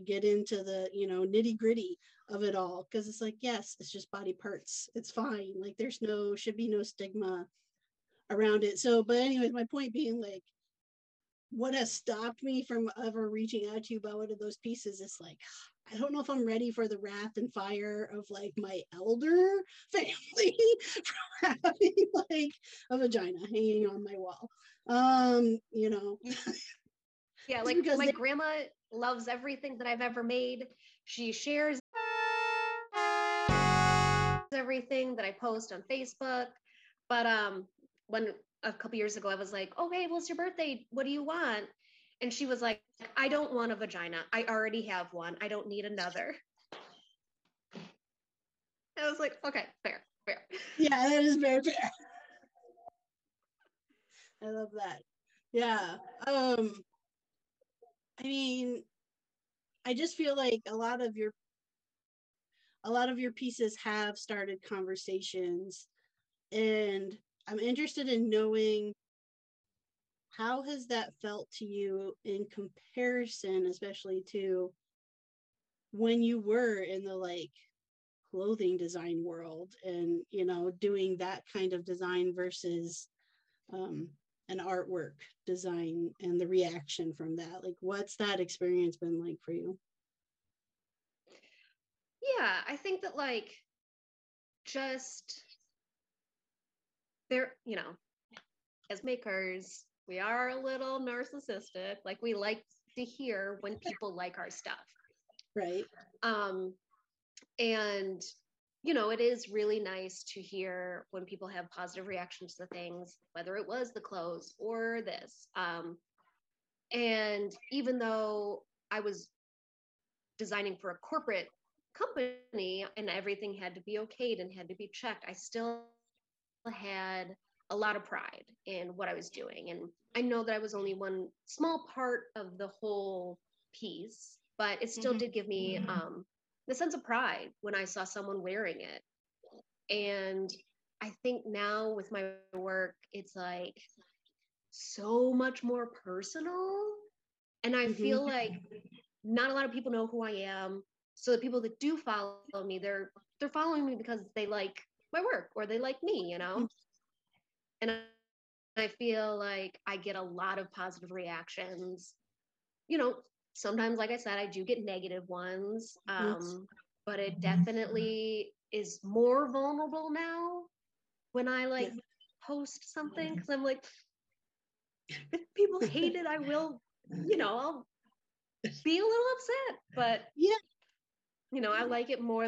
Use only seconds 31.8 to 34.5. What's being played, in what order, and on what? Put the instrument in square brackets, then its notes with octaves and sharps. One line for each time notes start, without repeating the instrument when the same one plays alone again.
[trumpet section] A4 A#4 A5
F4 G#4
[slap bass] F#1 G#2 [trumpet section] F#4 G#4 F#5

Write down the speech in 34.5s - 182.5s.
everything that I post on Facebook. But um, when a couple years ago, I was like, "Oh, hey, what's your birthday? What do you want?" And she was like, "I don't want a vagina. I already have one. I don't need another." I was like, "Okay, fair, fair." Yeah, that is very fair. I love that. Yeah. Um I mean, I just feel like a lot of your a lot of your pieces have started conversations. And I'm interested in knowing how has that felt to you in comparison especially to when you were in the like clothing design world and you know doing that kind of design versus um, an artwork design and the reaction from that like what's that experience been like for you yeah i think that like just there you know as makers we are a little narcissistic. Like we like to hear when people like our stuff. Right. Um, and you know, it is really nice to hear when people have positive reactions to things, whether it was the clothes or this. Um, and even though I was designing for a corporate company and everything had to be okayed and had to be checked, I still had a lot of pride in what I was doing. And I know that I was only one small part of the whole piece, but it still mm-hmm. did give me mm-hmm. um, the sense of pride when I saw someone wearing it. And I think now with my work, it's like so much more personal. And I mm-hmm. feel like not a lot of people know who I am. So the people that do follow me, they're they're following me because they like my work or they like me, you know? Mm-hmm. And I feel like I get a lot of positive reactions. You know, sometimes, like I said, I do get negative ones, um, but it definitely is more vulnerable now when I like yeah. post something because I'm like, if people hate it, I will, you know, I'll be a little upset. But yeah, you know, I like it more